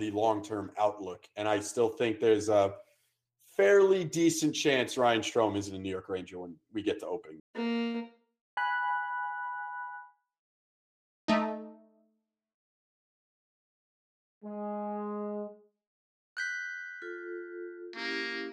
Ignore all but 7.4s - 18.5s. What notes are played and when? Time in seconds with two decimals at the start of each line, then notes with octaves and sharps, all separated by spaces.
7.55 A#3
8.57 G#5 B5 F#6
11.28 A3 D#4
14.45 G#3
16.37 F#6 G6 B6
17.02 F4 A4
17.96 A#3 C#4 E4 G4